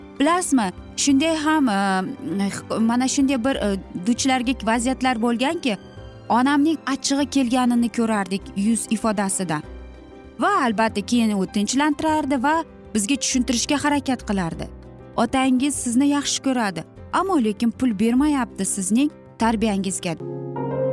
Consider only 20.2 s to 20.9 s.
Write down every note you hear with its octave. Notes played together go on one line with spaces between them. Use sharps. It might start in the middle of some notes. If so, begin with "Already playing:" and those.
Already playing: C#3 F3 C4 G#4
C#3 F#3 C4 A#4
C5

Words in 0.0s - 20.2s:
Bilasizmi shunday ham e, mana shunday bir e, duchlarga vaziyatlar bo'lganki onamning achchig'i kelganini ko'rardik yuz ifodasida va albatta keyin u tinchlantirardi va bizga tushuntirishga harakat qilardi. Otangiz sizni yaxshi ko'radi ammo lekin pul bermayapti sizning tarbiyangizga